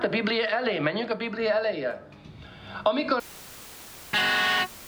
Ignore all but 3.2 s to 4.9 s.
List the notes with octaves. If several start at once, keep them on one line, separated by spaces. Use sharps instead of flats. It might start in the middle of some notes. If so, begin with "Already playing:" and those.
G#3 F#4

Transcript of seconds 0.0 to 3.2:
a Biblia elé, menjünk a Biblia eléje. Amikor